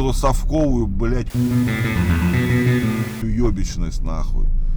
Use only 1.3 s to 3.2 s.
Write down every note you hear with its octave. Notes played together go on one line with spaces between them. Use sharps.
B2
B2
A2
A2
F2
E2
F2
B2
B2
B2
A2